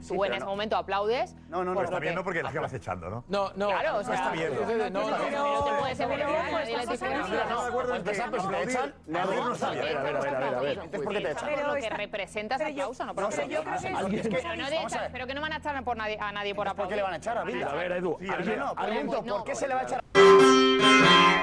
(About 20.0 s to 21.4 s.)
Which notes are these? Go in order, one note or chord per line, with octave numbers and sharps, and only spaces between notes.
F#2 F#3 G4
C4
G#3 C4
F#2 F3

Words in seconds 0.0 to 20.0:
Sí, Tú en pero ese no. momento aplaudes. No, No, está bien, no porque la acabas echando, ¿no? No, no. Claro, o sea, está bien. no, No, no, no, no. te puedes Pero no, le no, de acuerdo en que pero echan, no, no, no está bien. A ver, a ver, a ver, a ver, a ver. Entonces, ¿por qué te echan? Por lo que representa esa causa, no por pero creo que- Pero no a echar- pero que no van a echar por nadie, a nadie por ¿Por aplaudir. qué le van a echar a Bilda? A ver, Edu, Sí, alguien- no, alguien- pregunto, ¿por qué se le va a echar